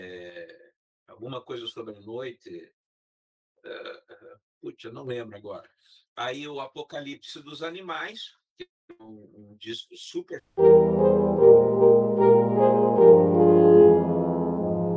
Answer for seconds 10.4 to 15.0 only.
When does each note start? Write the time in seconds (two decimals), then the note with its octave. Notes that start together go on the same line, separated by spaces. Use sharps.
10.57 E2 E3 G3 G4 A#4
10.97 G#4 C5
11.37 A#2 G#3 G4 A#4
11.76 G4 A#4
12.16 A#2 G#3 G4 A#4
12.56 G#4 C5
12.96 G2 F3 G#3 G4 A#4
13.35 F4 G#4
13.76 F2 E3 G#3
14.55 G#2 F3 G#3